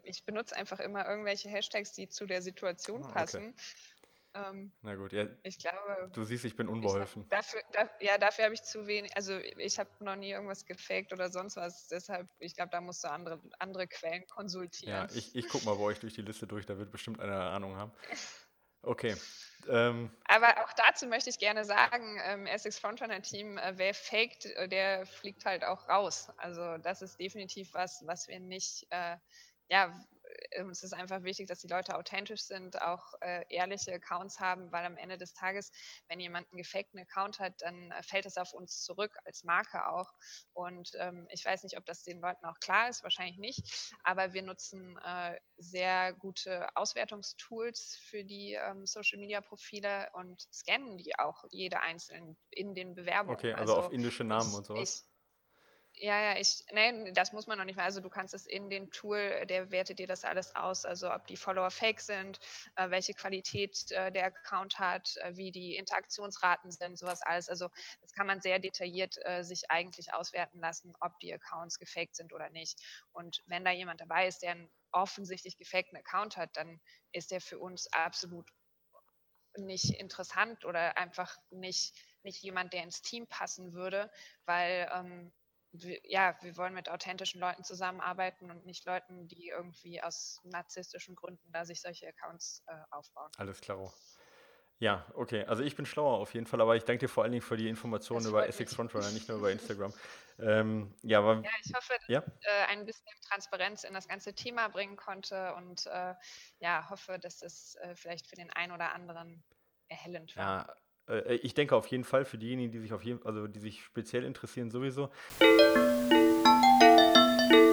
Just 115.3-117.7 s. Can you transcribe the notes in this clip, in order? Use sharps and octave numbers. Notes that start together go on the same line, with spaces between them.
E4 A4 C5
D5
B3
E4 A4
B3 A5
G5
E4 A4 F5
E5
B3 E5
E5
E4 A4